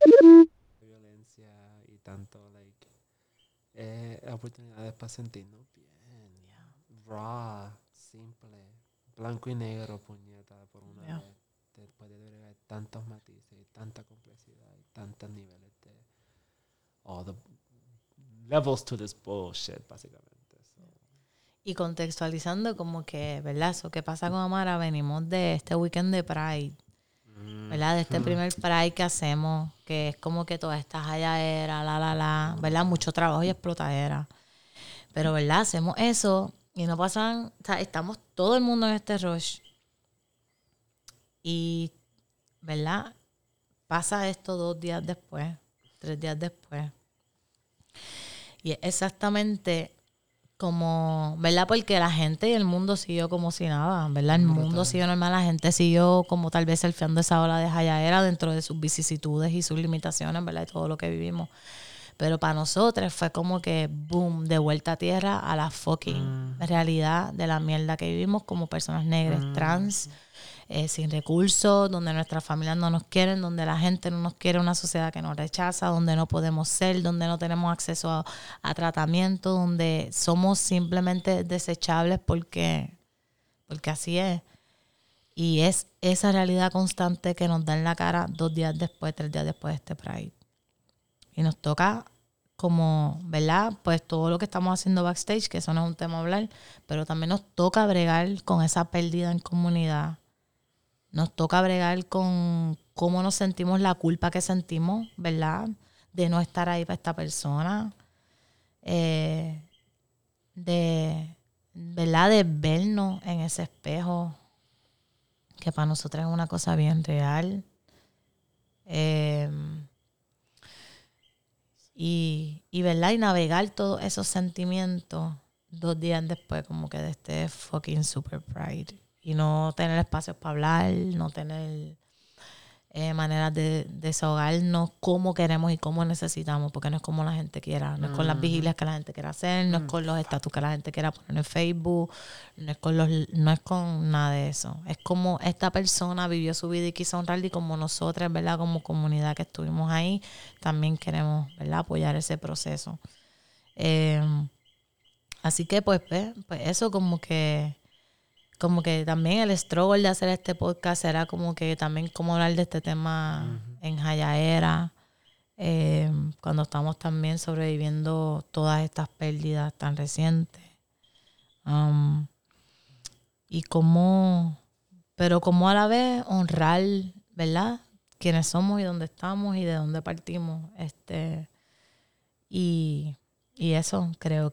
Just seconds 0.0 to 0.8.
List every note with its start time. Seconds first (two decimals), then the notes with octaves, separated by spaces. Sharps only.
0.01 D5
0.07 D#4
0.12 A#4
0.17 C#5
0.22 E4